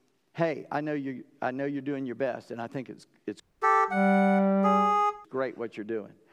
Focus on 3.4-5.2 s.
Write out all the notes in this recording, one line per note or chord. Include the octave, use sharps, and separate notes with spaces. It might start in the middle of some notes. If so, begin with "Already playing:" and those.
G4 A4
G3 F#5
G#4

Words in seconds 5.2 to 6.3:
great what you're doing.